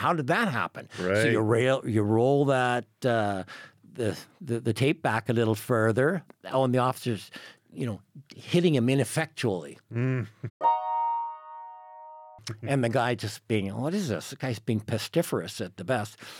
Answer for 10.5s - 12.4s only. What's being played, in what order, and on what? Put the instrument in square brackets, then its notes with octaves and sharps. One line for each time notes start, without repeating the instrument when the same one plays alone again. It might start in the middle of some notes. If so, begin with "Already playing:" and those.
[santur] D#5 F#5 A#5 C#6